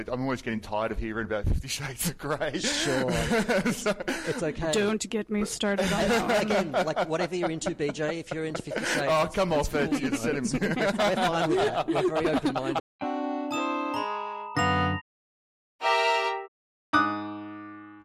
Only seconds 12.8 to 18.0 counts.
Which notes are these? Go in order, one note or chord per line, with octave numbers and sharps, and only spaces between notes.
C4 D4 F#4 G5
E4 C5 A5 D#6 E7
G#3 A#5 B5
F#2 A2 D3 B3 F5 A#6 F7
G4 A#4 E5 A#5
G#2 D6 D#6 F#6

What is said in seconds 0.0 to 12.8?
I'm always getting tired of hearing about Fifty Shades of Grey. Sure. it's okay. Don't get me started on that. Again, like whatever you're into, BJ. If you're into Fifty Shades, Oh, that's- come that's off it. cool, You know, said him. it's- We're fine with that. We're very open-minded.